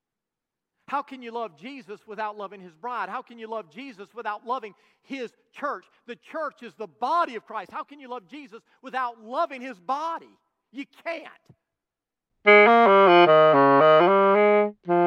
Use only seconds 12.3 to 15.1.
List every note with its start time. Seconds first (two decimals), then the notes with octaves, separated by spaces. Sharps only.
12.46 G#3
12.67 A#3
12.87 G3
13.07 F3
13.27 D#3
13.53 C#3
13.80 D#3
14.00 F3
14.07 G3
14.35 G#3
14.88 F3